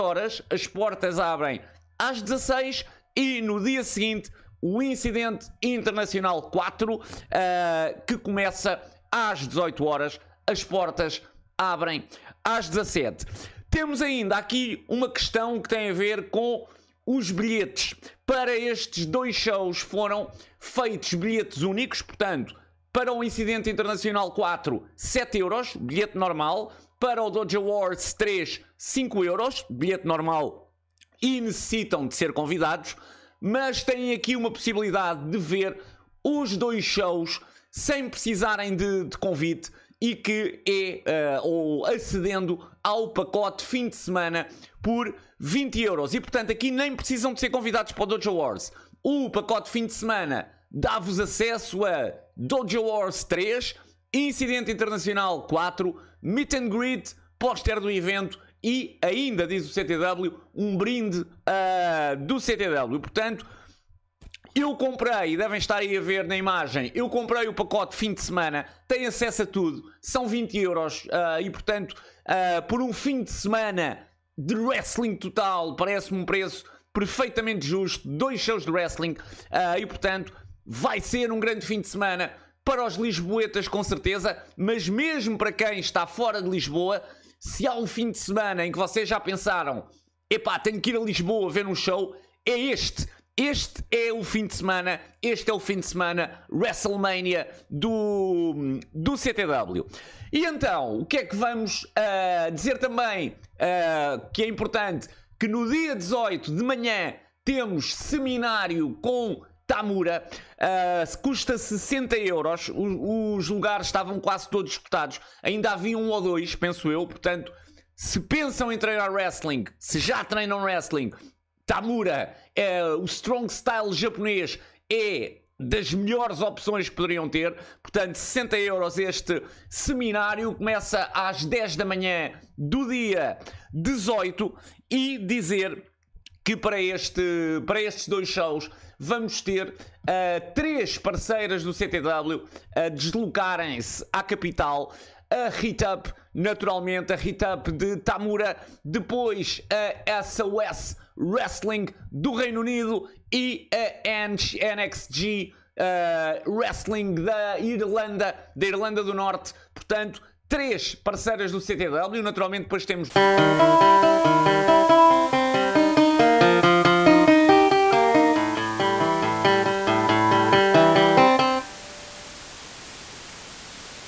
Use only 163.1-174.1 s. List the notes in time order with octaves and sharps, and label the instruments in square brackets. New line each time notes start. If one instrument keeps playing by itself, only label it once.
[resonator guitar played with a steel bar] G3
D#3
E4
G3
E4
D#3
G3
E4
E4
C4
C4
G3
D#4
D#4
A#3
F3
F3
F3
D#4
D#4
G4
G4
A#3
D#4
A2
A2
G3
E3
A2
G3
G3
A2
A2
G3
G3
E3
G3
C4
C4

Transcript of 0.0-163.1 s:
horas, as portas abrem às 16 e no dia seguinte, o Incidente Internacional 4, uh, que começa às 18 horas, as portas abrem às 17. Temos ainda aqui uma questão que tem a ver com os bilhetes. Para estes dois shows foram feitos bilhetes únicos, portanto, para o Incidente Internacional 4, 7 euros, bilhete normal. Para o Dojo Wars 3, 5 euros, bilhete normal e necessitam de ser convidados mas têm aqui uma possibilidade de ver os dois shows sem precisarem de, de convite e que é uh, ou acedendo ao pacote fim de semana por 20 euros. E portanto aqui nem precisam de ser convidados para o Dojo Wars. O pacote fim de semana dá-vos acesso a Dojo Wars 3, Incidente Internacional 4, Meet and Greet, póster do evento e ainda, diz o CTW, um brinde uh, do CTW. Portanto, eu comprei, devem estar aí a ver na imagem, eu comprei o pacote fim de semana, tem acesso a tudo, são 20 euros uh, e, portanto, uh, por um fim de semana de wrestling total, parece-me um preço perfeitamente justo, dois shows de wrestling uh, e, portanto, vai ser um grande fim de semana para os lisboetas, com certeza, mas mesmo para quem está fora de Lisboa, se há um fim de semana em que vocês já pensaram, epá, tenho que ir a Lisboa ver um show, é este. Este é o fim de semana, este é o fim de semana WrestleMania do, do CTW. E então, o que é que vamos uh, dizer também uh, que é importante? Que no dia 18 de manhã temos seminário com Tamura, uh, custa 60 euros. Os, lugares estavam quase todos escutados. Ainda havia um ou dois, penso eu. Portanto, se pensam em treinar wrestling, se já treinam wrestling, Tamura, uh, o strong style japonês é das melhores opções que poderiam ter. Portanto, 60 euros este seminário começa às 10 da manhã do dia 18 e dizer que para, este, para estes dois shows vamos ter uh, três parceiras do CTW a deslocarem-se à capital. A Hitup, naturalmente, a Hitup de Tamura, depois a SOS Wrestling do Reino Unido e a NXG uh, Wrestling da Irlanda, da Irlanda do Norte. Portanto, três parceiras do CTW. Naturalmente, depois temos